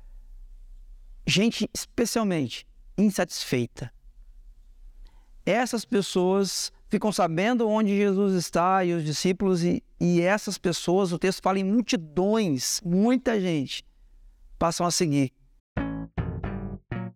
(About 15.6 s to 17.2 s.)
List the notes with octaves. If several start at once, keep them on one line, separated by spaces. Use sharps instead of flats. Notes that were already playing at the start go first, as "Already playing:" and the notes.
A1 E3 G#3 C#4
A1 F2 B2 D#3
F#1 G#2 G3
A#2 F#3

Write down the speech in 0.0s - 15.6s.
gente especialmente insatisfeita. Essas pessoas ficam sabendo onde Jesus está e os discípulos, e, e essas pessoas, o texto fala em multidões, muita gente, passam a seguir